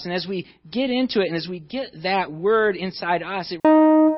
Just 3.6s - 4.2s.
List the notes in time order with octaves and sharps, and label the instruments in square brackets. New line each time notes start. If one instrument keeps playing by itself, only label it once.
[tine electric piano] D#4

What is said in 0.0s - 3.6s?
And as we get into it and as we get that word inside us, it